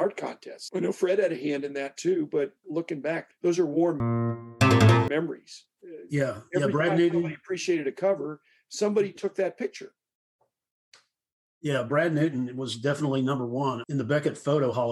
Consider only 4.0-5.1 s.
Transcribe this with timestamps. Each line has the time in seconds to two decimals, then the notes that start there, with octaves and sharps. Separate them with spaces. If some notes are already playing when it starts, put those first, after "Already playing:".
Already playing: A#2
4.61 C3
4.71 A#2
4.81 A2
4.89 A#2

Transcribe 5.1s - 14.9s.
memories. Yeah. Every yeah brad newton. appreciated a cover somebody took that picture yeah, Brad Newton was definitely number one in the Beckett Photo Hall